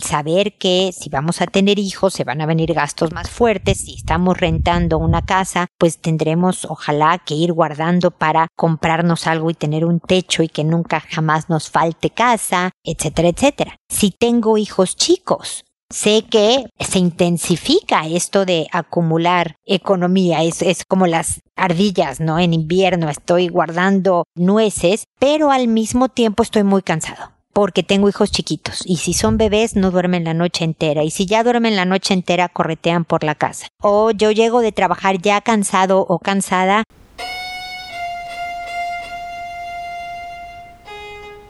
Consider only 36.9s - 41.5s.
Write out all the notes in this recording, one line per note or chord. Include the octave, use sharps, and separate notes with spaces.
F#5
F5
F5
F5
F5
G#4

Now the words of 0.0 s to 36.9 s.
saber que si vamos a tener hijos se van a venir gastos más fuertes, si estamos rentando una casa, pues tendremos ojalá que ir guardando para comprarnos algo y tener un techo y que nunca jamás nos falte casa, etcétera, etcétera. Si tengo hijos chicos, sé que se intensifica esto de acumular economía, es, es como las ardillas, ¿no? En invierno estoy guardando nueces, pero al mismo tiempo estoy muy cansado porque tengo hijos chiquitos y si son bebés no duermen la noche entera y si ya duermen la noche entera corretean por la casa. O yo llego de trabajar ya cansado o cansada